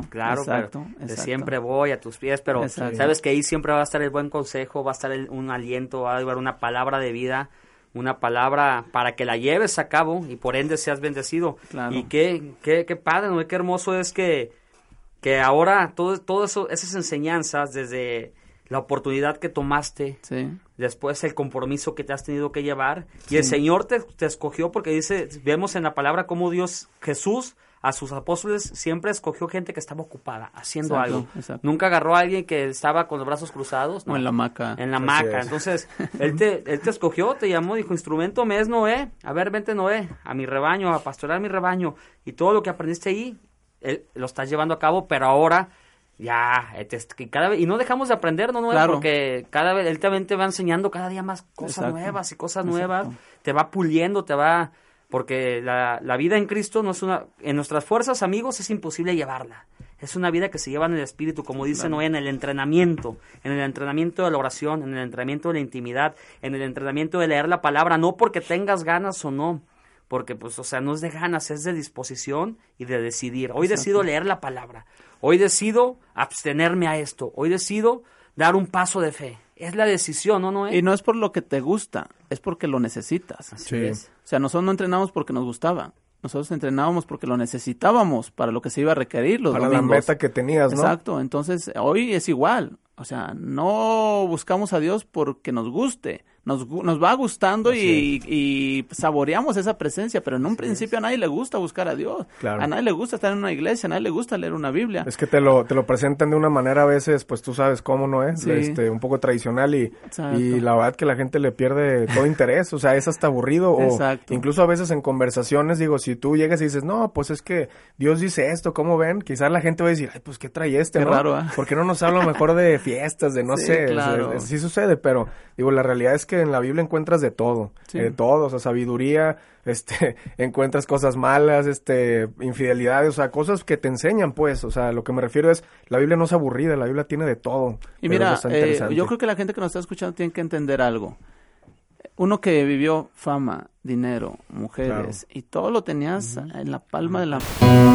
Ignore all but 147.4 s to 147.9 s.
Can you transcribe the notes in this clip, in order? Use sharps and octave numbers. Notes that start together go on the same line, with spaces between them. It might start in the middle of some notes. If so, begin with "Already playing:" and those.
B2